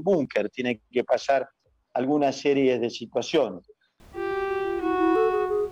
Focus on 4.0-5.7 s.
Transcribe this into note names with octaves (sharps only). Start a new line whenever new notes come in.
F4 G4
F#4
F#4
F4
E4 F#4
E4
A4
G#4
G#4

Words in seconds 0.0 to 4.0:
búnker, tiene que pasar algunas series de situaciones.